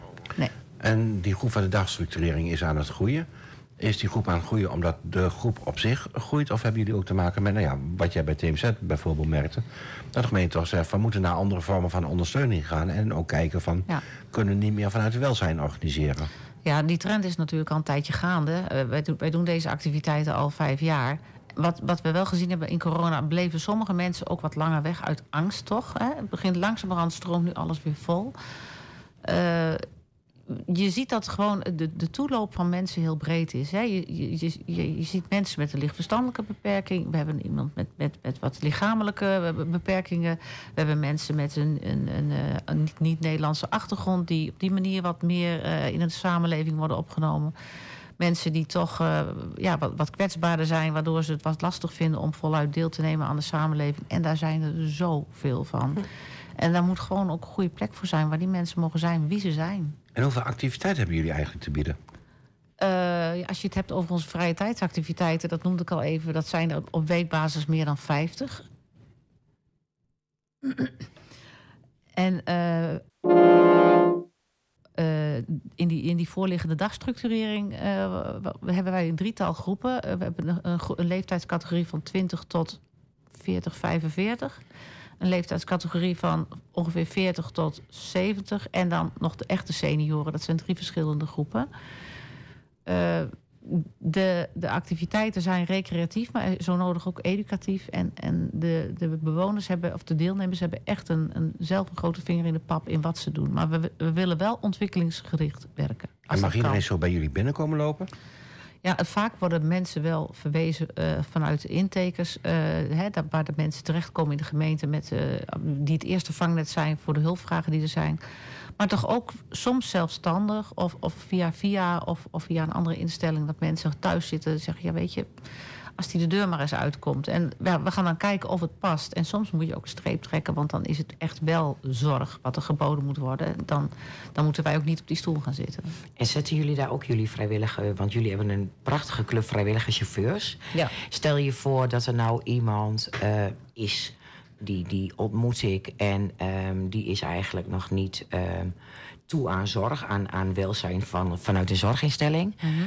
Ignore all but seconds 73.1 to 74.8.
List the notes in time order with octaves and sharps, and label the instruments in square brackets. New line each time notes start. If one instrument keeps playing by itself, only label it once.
[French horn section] E3 F3 G#3 D4 F4